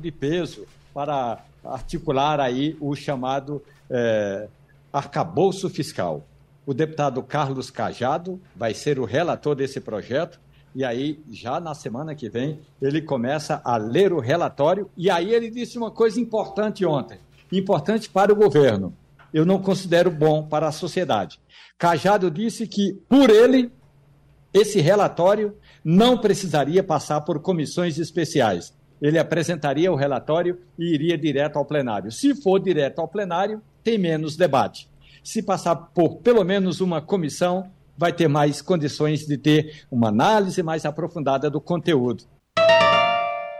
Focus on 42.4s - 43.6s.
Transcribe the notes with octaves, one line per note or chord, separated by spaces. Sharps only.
E5
A#5
D5
F5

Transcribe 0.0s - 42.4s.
de peso para articular aí o chamado é, arcabouço fiscal. O deputado Carlos Cajado vai ser o relator desse projeto e aí, já na semana que vem, ele começa a ler o relatório. E aí, ele disse uma coisa importante ontem importante para o governo. Eu não considero bom para a sociedade. Cajado disse que, por ele, esse relatório não precisaria passar por comissões especiais. Ele apresentaria o relatório e iria direto ao plenário. Se for direto ao plenário, tem menos debate. Se passar por pelo menos uma comissão, vai ter mais condições de ter uma análise mais aprofundada do conteúdo.